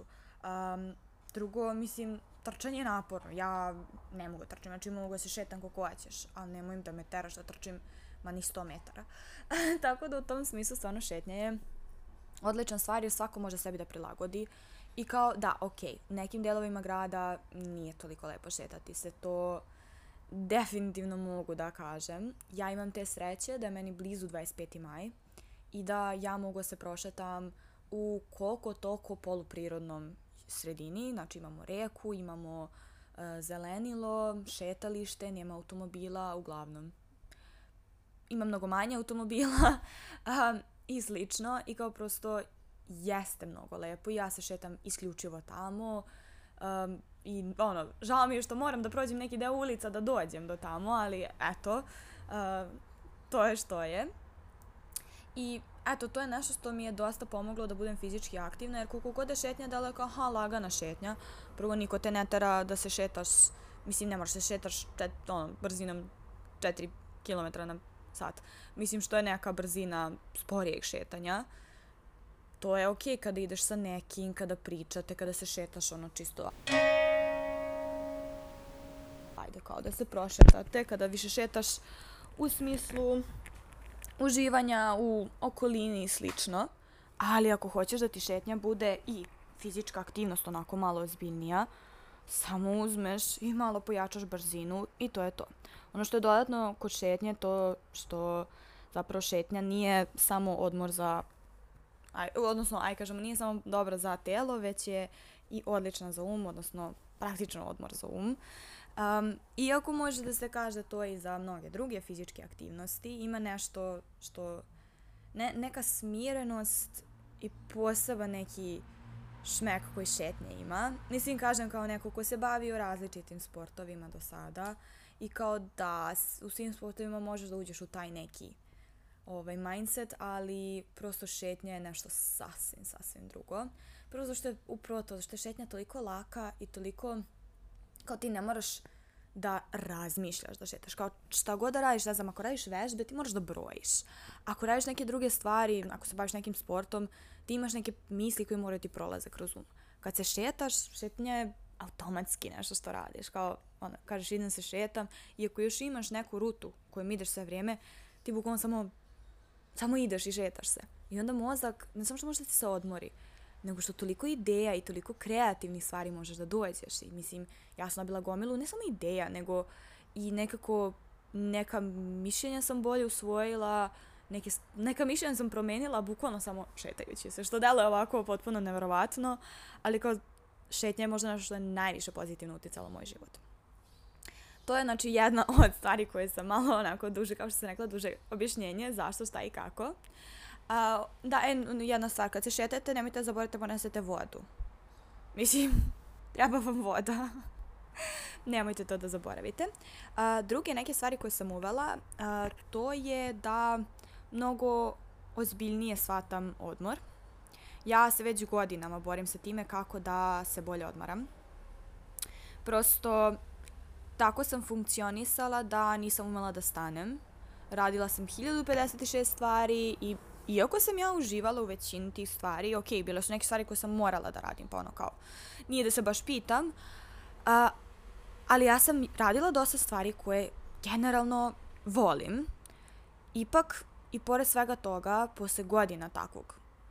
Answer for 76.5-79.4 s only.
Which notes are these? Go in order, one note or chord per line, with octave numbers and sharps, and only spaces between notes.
C#4 D#4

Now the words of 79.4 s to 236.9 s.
ajde kao da se prošetate, kada više šetaš u smislu uživanja u okolini i slično. Ali ako hoćeš da ti šetnja bude i fizička aktivnost onako malo ozbiljnija, samo uzmeš i malo pojačaš brzinu i to je to. Ono što je dodatno kod šetnje to što zapravo šetnja nije samo odmor za aj, odnosno, aj kažemo, nije samo dobra za telo, već je i odlična za um, odnosno praktično odmor za um. Um, iako može da se kaže to i za mnoge druge fizičke aktivnosti, ima nešto što, ne, neka smirenost i poseba neki šmek koji šetnje ima. Mislim, kažem kao neko ko se bavio različitim sportovima do sada i kao da u svim sportovima možeš da uđeš u taj neki ovaj mindset, ali prosto šetnja je nešto sasvim, sasvim drugo. Prvo zašto je upravo to, zašto je šetnja toliko laka i toliko, kao ti ne moraš da razmišljaš da šetaš. Kao šta god da radiš, ne znam, ako radiš vežbe, ti moraš da brojiš. Ako radiš neke druge stvari, ako se baviš nekim sportom, ti imaš neke misli koje moraju ti prolaze kroz um. Kad se šetaš, šetnja je automatski nešto što radiš. Kao, ono, kažeš idem se šetam i ako još imaš neku rutu kojom ideš sve vrijeme, ti bukvalno samo, samo ideš i šetaš se. I onda mozak, ne samo što može da ti se odmori, nego što toliko ideja i toliko kreativnih stvari možeš da dođeš. I mislim, ja sam dobila gomilu ne samo ideja, nego i nekako neka mišljenja sam bolje usvojila, neke, neka mišljenja sam promenila bukvalno samo šetajući se, što delo je ovako potpuno nevjerovatno, ali kao šetnja je možda nešto što je najviše pozitivno utjecalo moj život. To je znači jedna od stvari koje sam malo onako duže, kao što sam rekla, duže objašnjenje zašto, šta i kako. A, da, jedna stvar, kad se šetate, nemojte zaboraviti da ponesete vodu. Mislim, treba vam voda. nemojte to da zaboravite. A, druge neke stvari koje sam uvela, a, to je da mnogo ozbiljnije shvatam odmor. Ja se već godinama borim sa time kako da se bolje odmaram. Prosto tako sam funkcionisala da nisam umela da stanem. Radila sam 1056 stvari i iako sam ja uživala u većini tih stvari, ok, bile su neke stvari koje sam morala da radim, pa ono kao, nije da se baš pitam, a, ali ja sam radila dosta stvari koje generalno volim. Ipak, i pored svega toga, posle godina takvog